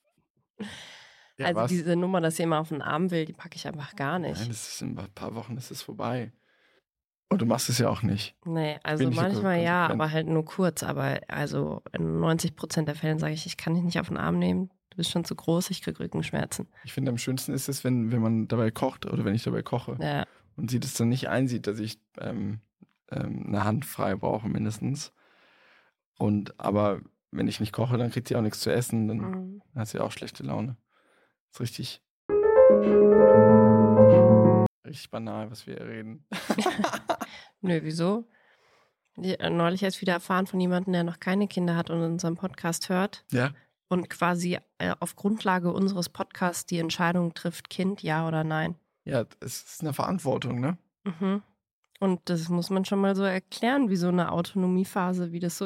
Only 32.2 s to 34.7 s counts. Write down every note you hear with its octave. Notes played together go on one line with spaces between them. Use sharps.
G#4
A4
C5
G#3 C#5
G#3
G#4
G#3
A4
G#3 C5
A4
A2
A2
A2
G#3
A2 C5
F#3
A2
F#3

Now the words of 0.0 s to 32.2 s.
Ja, also was? diese Nummer, dass immer auf den Arm will, die packe ich einfach gar nicht. Nein, das ist in ein paar Wochen ist es vorbei. Und du machst es ja auch nicht. Nee, also manchmal ja, aber halt nur kurz. Aber also in 90 Prozent der Fällen sage ich, ich kann dich nicht auf den Arm nehmen. Du bist schon zu groß, ich krieg Rückenschmerzen. Ich finde, am schönsten ist es, wenn, wenn man dabei kocht oder wenn ich dabei koche Ja, und sie das dann nicht einsieht, dass ich ähm, ähm, eine Hand frei brauche, mindestens. Und aber wenn ich nicht koche, dann kriegt sie auch nichts zu essen, dann Mhm. hat sie auch schlechte Laune. ist richtig,